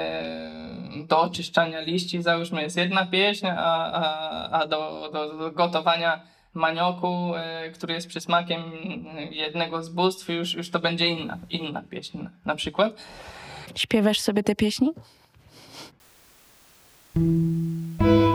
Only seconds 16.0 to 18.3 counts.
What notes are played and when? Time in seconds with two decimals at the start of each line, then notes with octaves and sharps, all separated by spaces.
17.16 E3
18.00 G#2 E4 B4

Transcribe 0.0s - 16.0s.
do oczyszczania liści załóżmy jest jedna pieśń, a, a, a do, do, do gotowania manioku, e, który jest przysmakiem jednego z bóstw, już, już to będzie inna, inna pieśń na przykład. Śpiewasz sobie te pieśni?